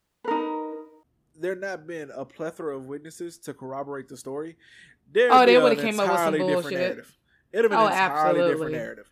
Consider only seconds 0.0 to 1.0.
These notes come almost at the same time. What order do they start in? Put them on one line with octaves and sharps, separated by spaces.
B4 A#4 D#4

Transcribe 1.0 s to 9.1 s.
there not been a plethora of witnesses to corroborate the story, there oh, they would have came up with some bullshit. It'd have been oh, an entirely absolutely. different narrative.